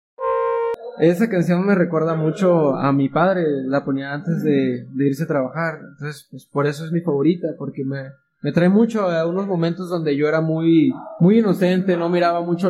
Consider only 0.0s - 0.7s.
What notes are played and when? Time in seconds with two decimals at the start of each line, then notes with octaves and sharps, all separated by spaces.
0.20 A#4 C5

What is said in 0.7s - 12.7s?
Esa canción me recuerda mucho a mi padre, la ponía antes de, de irse a trabajar. Entonces, pues por eso es mi favorita, porque me, me trae mucho a unos momentos donde yo era muy, muy inocente, no miraba mucho